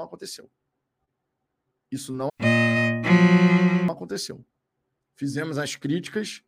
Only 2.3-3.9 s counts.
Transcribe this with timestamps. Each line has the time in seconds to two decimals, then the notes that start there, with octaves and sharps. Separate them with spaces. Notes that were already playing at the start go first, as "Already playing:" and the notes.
2.40 A#2 D#5
3.04 F3 F#3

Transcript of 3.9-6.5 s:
aconteceu. Fizemos as críticas,